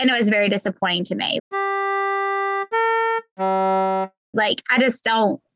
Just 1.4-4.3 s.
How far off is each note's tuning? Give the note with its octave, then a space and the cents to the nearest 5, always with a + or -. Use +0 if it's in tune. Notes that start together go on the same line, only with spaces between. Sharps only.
G4 +10
A#4 -45
G3 -45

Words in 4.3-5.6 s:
Like I just don't.